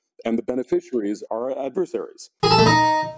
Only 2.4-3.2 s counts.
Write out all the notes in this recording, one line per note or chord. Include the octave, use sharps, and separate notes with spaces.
G#4
A4
A3
D#4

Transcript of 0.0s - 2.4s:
and the beneficiaries are adversaries.